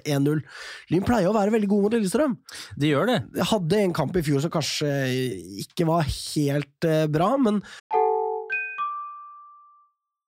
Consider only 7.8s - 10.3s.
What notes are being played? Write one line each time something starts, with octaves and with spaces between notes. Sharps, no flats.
G4 A4 F#5 G#5 A5
G6 D#7
D6